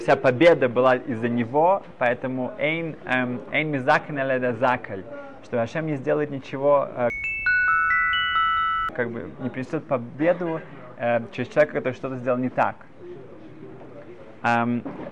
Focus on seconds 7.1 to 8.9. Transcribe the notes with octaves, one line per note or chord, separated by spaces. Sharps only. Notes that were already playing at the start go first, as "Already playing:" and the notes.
Already playing: C#7
E7
F#6
E6
B6
F#7
E6
E6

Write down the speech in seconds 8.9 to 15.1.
как бы не принесет победу uh, через человека, который что-то сделал не так. Um,